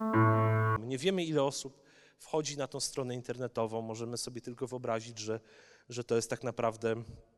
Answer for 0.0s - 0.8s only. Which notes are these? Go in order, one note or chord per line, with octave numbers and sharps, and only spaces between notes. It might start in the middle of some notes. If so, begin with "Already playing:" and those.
Already playing: A3
A2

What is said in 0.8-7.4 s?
My nie wiemy, ile osób wchodzi na tą stronę internetową. Możemy sobie tylko wyobrazić, że, że to jest tak naprawdę